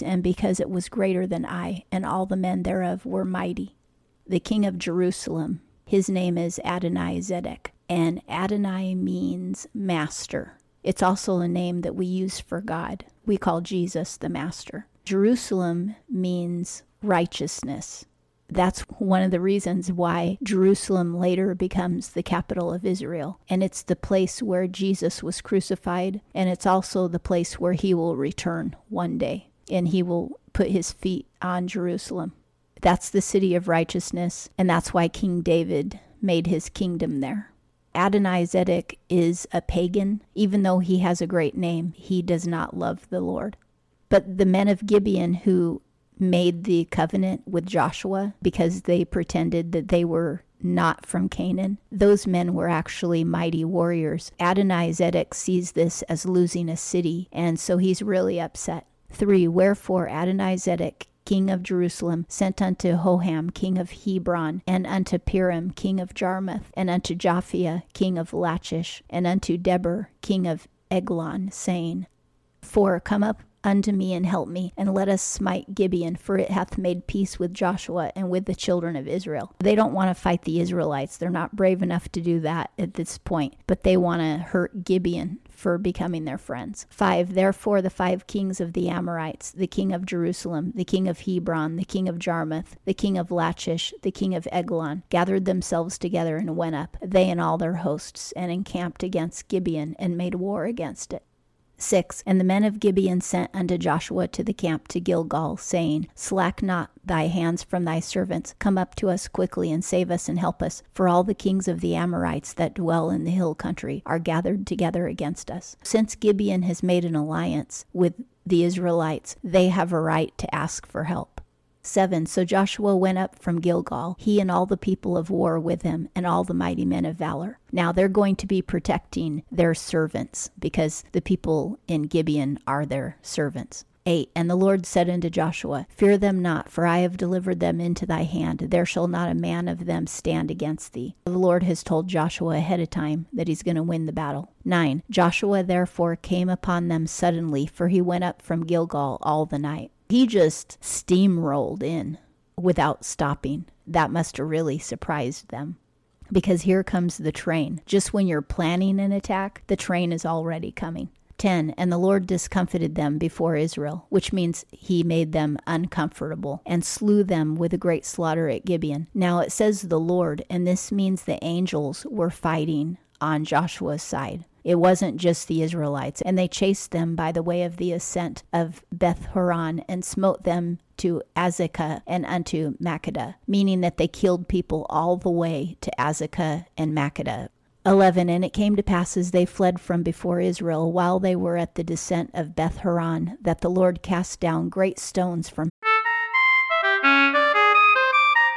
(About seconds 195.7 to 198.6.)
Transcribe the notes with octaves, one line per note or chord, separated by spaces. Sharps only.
A4
A#5
C6
E5
G4
C#4
D5
G#4
D#6
C5
D6
A#5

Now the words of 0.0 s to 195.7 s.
and because it was greater than Ai, and all the men thereof were mighty. The king of Jerusalem, his name is Adonai Zedek, and Adonai means master. It's also a name that we use for God. We call Jesus the master. Jerusalem means righteousness. That's one of the reasons why Jerusalem later becomes the capital of Israel. And it's the place where Jesus was crucified, and it's also the place where he will return one day, and he will put his feet on Jerusalem. That's the city of righteousness, and that's why King David made his kingdom there. Adonai Zedek is a pagan. Even though he has a great name, he does not love the Lord. But the men of Gibeon who made the covenant with Joshua because they pretended that they were not from Canaan. Those men were actually mighty warriors. Adonai Zedek sees this as losing a city, and so he's really upset. 3. Wherefore Adonai Zedek king of Jerusalem, sent unto Hoham, king of Hebron, and unto Piram, king of Jarmuth, and unto Japhia, king of Lachish, and unto Debir, king of Eglon, saying, For Come up unto me and help me, and let us smite Gibeon, for it hath made peace with Joshua and with the children of Israel. They don't want to fight the Israelites. They're not brave enough to do that at this point, but they want to hurt Gibeon for becoming their friends. 5. Therefore, the five kings of the Amorites, the king of Jerusalem, the king of Hebron, the king of Jarmuth, the king of Lachish, the king of Eglon, gathered themselves together and went up, they and all their hosts, and encamped against Gibeon and made war against it. 6. And the men of Gibeon sent unto Joshua to the camp to Gilgal, saying, Slack not thy hands from thy servants. Come up to us quickly and save us and help us. For all the kings of the Amorites that dwell in the hill country are gathered together against us. Since Gibeon has made an alliance with the Israelites, they have a right to ask for help. 7. So Joshua went up from Gilgal, he and all the people of war with him, and all the mighty men of valor. Now they're going to be protecting their servants, because the people in Gibeon are their servants. 8 And the Lord said unto Joshua, Fear them not, for I have delivered them into thy hand. There shall not a man of them stand against thee. The Lord has told Joshua ahead of time that he's going to win the battle. 9 Joshua therefore came upon them suddenly, for he went up from Gilgal all the night. He just steamrolled in without stopping. That must have really surprised them. Because here comes the train. Just when you're planning an attack, the train is already coming. 10 And the Lord discomfited them before Israel, which means he made them uncomfortable and slew them with a great slaughter at Gibeon. Now it says the Lord, and this means the angels were fighting on Joshua's side. It wasn't just the Israelites, and they chased them by the way of the ascent of Beth Horon and smote them to Azekah and unto Makkedah, meaning that they killed people all the way to Azekah and Makkedah. 11 And it came to pass as they fled from before Israel, while they were at the descent of Beth Horon, that the Lord cast down great stones from